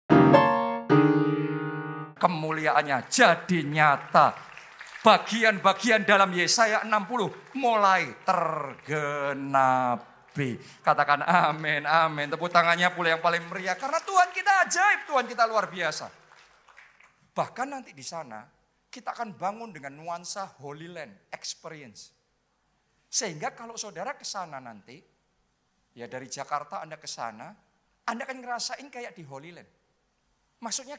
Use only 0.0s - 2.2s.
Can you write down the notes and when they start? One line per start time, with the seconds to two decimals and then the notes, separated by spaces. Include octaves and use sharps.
0.10 C#2 F#2 D#3 G3 A#3
0.32 A#3 C#5 A5 C6
0.90 D3 D#3 G#4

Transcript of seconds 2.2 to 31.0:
kemuliaannya jadi nyata bagian-bagian dalam Yesaya 60 mulai tergenapi. Katakan amin, amin. Tepuk tangannya pula yang paling meriah. Karena Tuhan kita ajaib, Tuhan kita luar biasa. Bahkan nanti di sana, kita akan bangun dengan nuansa Holy Land experience. Sehingga kalau saudara ke sana nanti, ya dari Jakarta Anda ke sana, Anda akan ngerasain kayak di Holy Land. Maksudnya